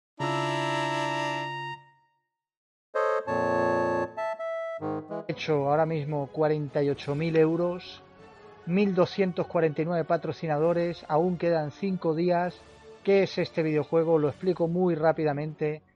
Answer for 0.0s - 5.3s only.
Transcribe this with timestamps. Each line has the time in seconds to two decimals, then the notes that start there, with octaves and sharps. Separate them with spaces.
0.20 C#3 D4 E4 F4 A#5 E6
2.95 A4 C5 C#5 D#5
3.27 F2 A#2 C#5 A5
4.17 E5 A5
4.39 E5
4.80 G#2 D#3
5.10 E3 G#3